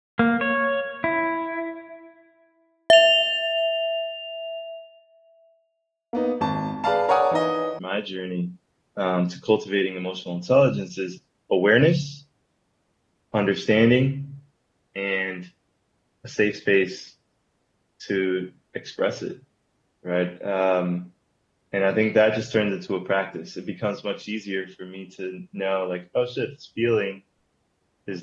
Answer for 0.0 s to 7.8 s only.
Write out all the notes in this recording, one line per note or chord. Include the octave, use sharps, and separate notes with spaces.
A#3
C#5
E4
E5 F7
A#3 B3 D#4
G#1 A5
G#4 B4 D5 F5 A5
A#4 C#5 D5 F#5 G#5 D#6
E3 D#4 D#5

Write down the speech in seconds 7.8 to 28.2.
my journey um, to cultivating emotional intelligence is awareness, understanding, and a safe space to express it. Right. Um, and I think that just turns into a practice. It becomes much easier for me to know, like, oh shit, this feeling is